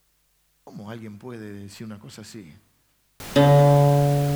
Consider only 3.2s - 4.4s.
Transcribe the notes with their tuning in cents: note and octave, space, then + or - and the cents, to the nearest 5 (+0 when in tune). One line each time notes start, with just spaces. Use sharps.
D3 -45